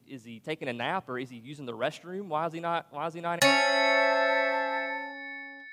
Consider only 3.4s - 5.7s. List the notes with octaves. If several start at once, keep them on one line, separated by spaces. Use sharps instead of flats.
C#4 C5 E5 A5 A6 C#7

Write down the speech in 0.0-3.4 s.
is he taking a nap or is he using the restroom? Why is he not, why is he not